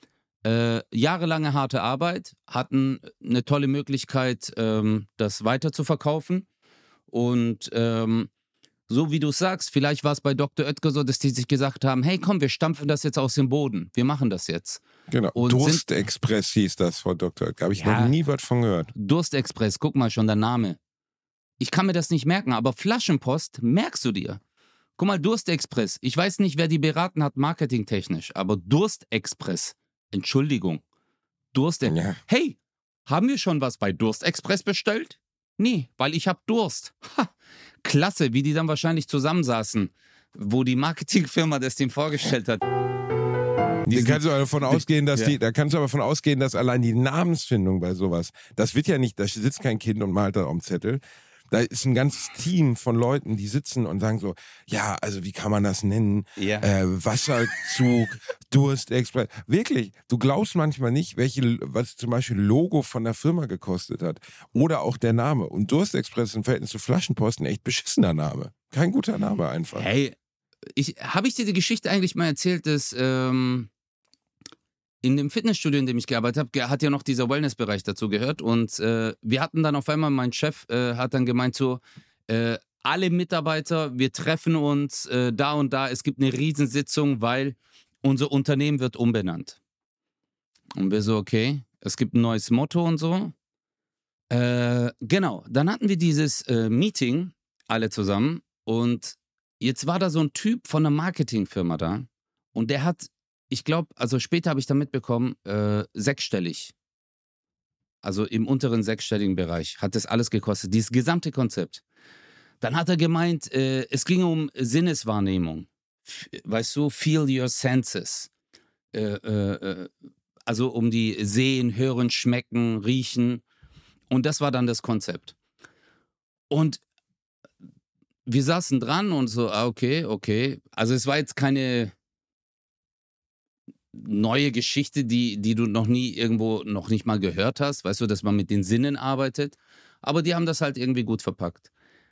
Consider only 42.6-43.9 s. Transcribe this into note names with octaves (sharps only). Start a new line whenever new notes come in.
B2 G4
B2 A4
B4
A2 E3 F5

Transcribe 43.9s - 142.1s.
Da kannst du aber davon ausgehen, dass ja. die, da kannst du aber davon ausgehen, dass allein die Namensfindung bei sowas, das wird ja nicht, da sitzt kein Kind und malt da am Zettel. Da ist ein ganzes Team von Leuten, die sitzen und sagen so, ja, also wie kann man das nennen? Ja. Äh, Wasserzug, Durstexpress. Wirklich, du glaubst manchmal nicht, welche, was zum Beispiel Logo von der Firma gekostet hat. Oder auch der Name. Und Durstexpress im Verhältnis zu Flaschenposten echt beschissener Name. Kein guter Name einfach. Hey, ich, habe ich dir die Geschichte eigentlich mal erzählt, dass ähm, in dem Fitnessstudio, in dem ich gearbeitet habe, hat ja noch dieser Wellnessbereich dazu gehört. Und äh, wir hatten dann auf einmal, mein Chef äh, hat dann gemeint so, äh, alle Mitarbeiter, wir treffen uns äh, da und da, es gibt eine Riesensitzung, weil unser Unternehmen wird umbenannt. Und wir so, okay, es gibt ein neues Motto und so. Äh, genau, dann hatten wir dieses äh, Meeting alle zusammen und jetzt war da so ein Typ von einer Marketingfirma da und der hat, ich glaube, also später habe ich da mitbekommen, äh, sechsstellig. Also im unteren sechsstelligen Bereich hat das alles gekostet, dieses gesamte Konzept. Dann hat er gemeint, äh, es ging um Sinneswahrnehmung. F weißt du, feel your senses. Äh, äh, äh, also um die Sehen, Hören, Schmecken, Riechen. Und das war dann das Konzept. Und wir saßen dran und so, ah, okay, okay. Also es war jetzt keine neue Geschichte, die, die du noch nie irgendwo noch nicht mal gehört hast, weißt du, dass man mit den Sinnen arbeitet. Aber die haben das halt irgendwie gut verpackt.